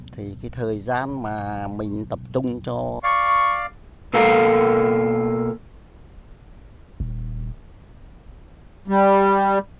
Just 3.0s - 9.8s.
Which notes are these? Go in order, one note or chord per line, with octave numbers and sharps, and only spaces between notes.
D5 F5 C#6
B2 A#3 A4 A#4 F5 A#5
D#1
G3